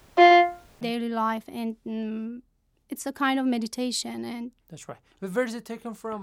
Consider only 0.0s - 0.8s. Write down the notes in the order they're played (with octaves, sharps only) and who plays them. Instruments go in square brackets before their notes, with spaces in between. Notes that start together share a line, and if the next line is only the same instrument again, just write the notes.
[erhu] F4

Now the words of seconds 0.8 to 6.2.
daily life, and um, it's a kind of meditation. And that's right. But where is it taken from?